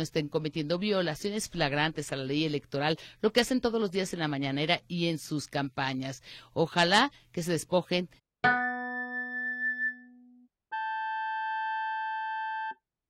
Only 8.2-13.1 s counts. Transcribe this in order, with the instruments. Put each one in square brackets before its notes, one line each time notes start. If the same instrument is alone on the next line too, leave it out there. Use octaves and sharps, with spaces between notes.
[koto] B3 [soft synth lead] A6
[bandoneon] A5 G6